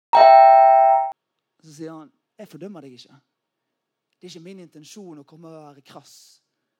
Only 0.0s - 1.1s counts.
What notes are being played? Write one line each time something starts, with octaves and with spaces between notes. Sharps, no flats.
E5 G5 A#5